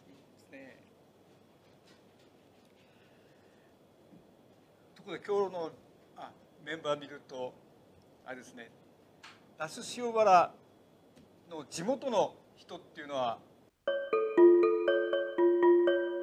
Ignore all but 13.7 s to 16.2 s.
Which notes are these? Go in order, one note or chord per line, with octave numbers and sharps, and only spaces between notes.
C#5
A4
F4
A4
C#5
C#5
F4
F4
C#5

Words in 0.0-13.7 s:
すね。ところで今日のあメンバー見るとあれですね。那須塩原の地元の人っていうのは